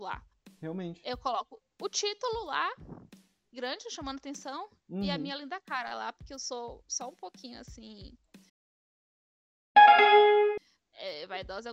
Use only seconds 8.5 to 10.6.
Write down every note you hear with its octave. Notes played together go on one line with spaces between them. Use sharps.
G#5
F5
G#4